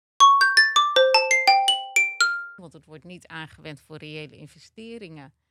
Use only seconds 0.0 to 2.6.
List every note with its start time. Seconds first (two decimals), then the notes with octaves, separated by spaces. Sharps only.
0.20 C#6
0.41 G6
0.57 A6
0.76 D6
0.96 C5
1.14 A5
1.31 C7
1.47 G5
1.68 F#7
1.96 D7
2.21 F6